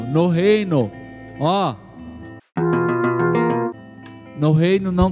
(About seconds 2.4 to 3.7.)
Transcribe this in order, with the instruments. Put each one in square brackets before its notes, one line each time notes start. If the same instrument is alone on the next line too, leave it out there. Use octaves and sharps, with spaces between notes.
[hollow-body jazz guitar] E2 [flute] F4
[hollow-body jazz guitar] B2
B2
B2
E2
A#3
B2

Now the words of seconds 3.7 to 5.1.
no reino não